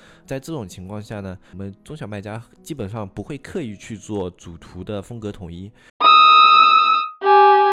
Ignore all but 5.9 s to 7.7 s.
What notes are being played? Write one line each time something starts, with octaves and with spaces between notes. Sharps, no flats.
D#6 E6
G4 G#5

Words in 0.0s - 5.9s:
在这种情况下呢，我们中小卖家基本上不会刻意去做主图的风格统一，